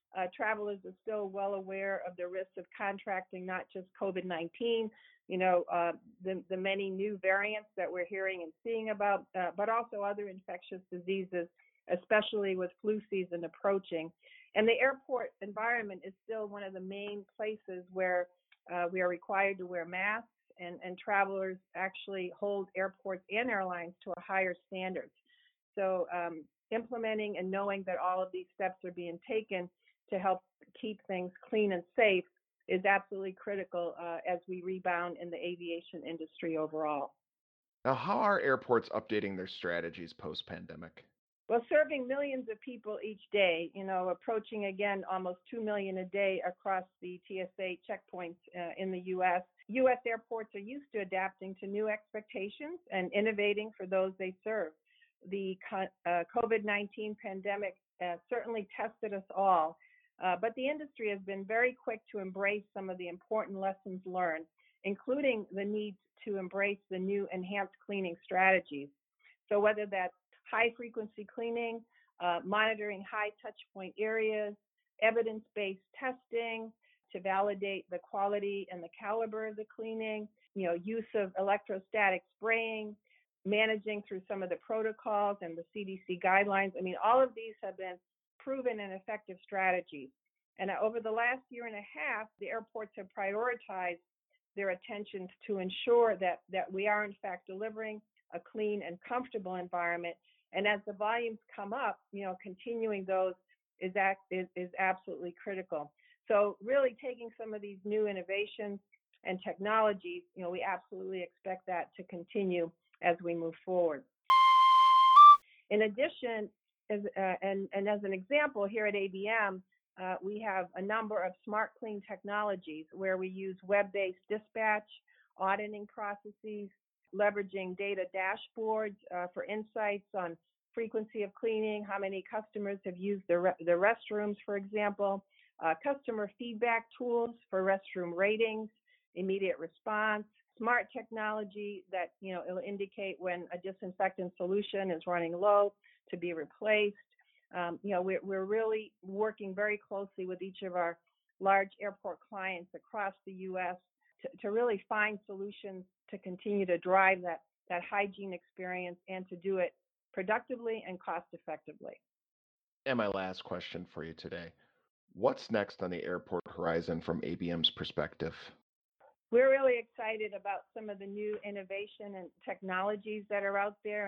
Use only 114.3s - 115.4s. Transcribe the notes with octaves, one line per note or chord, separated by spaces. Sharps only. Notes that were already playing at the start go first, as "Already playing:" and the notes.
Already playing: C6
D6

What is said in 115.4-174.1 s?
In addition, as, uh, and, and as an example, here at ABM, uh, we have a number of smart clean technologies where we use web-based dispatch, auditing processes, leveraging data dashboards uh, for insights on frequency of cleaning, how many customers have used the, re- the restrooms, for example, uh, customer feedback tools for restroom ratings, immediate response, smart technology that you know it'll indicate when a disinfectant solution is running low to be replaced. Um, you know, we're, we're really working very closely with each of our large airport clients across the U.S. To, to really find solutions to continue to drive that that hygiene experience and to do it productively and cost effectively. And my last question for you today What's next on the airport horizon from ABM's perspective? We're really excited about some of the new innovation and technologies that are out there